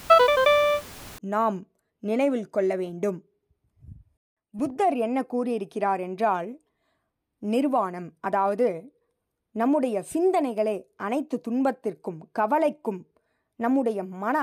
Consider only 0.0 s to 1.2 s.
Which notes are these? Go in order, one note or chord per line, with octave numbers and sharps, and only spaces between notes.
E5
B4
D5
C5
D5